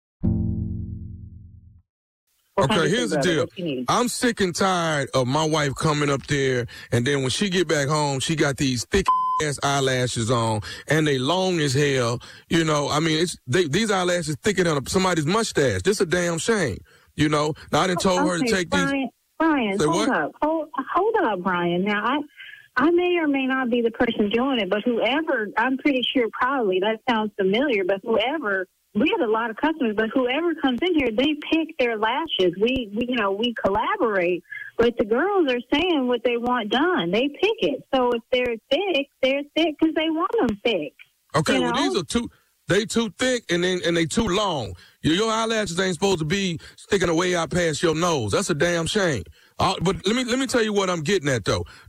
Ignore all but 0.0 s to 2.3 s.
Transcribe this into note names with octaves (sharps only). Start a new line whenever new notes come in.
D#1 F2 A2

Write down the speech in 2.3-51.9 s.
Okay, here's the deal. What you need? I'm sick and tired of my wife coming up there, and then when she get back home, she got these thick ass eyelashes on, and they long as hell. You know, I mean, it's they, these eyelashes thicker than somebody's mustache. This a damn shame. You know, now I done oh, told her to Okay, take these. Brian, Brian, Say hold what? up, hold, hold up, Brian. Now, I, I may or may not be the person doing it, but whoever, I'm pretty sure probably that sounds familiar. But whoever, we have a lot of customers, but whoever comes in here, they pick their lashes. We, we, you know, we collaborate, but the girls are saying what they want done. They pick it. So if they're thick, they're thick because they want them thick. Okay, well know? these are too they too thick and then and they too long. Your, your eyelashes ain't supposed to be sticking away out past your nose. That's a damn shame. Uh, but let me let me tell you what I'm getting at though.